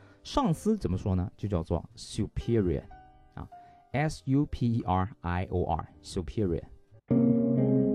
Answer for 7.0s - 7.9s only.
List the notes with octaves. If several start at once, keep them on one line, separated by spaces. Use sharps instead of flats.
C3 A#3 C#4
C3
C2 G#3 C4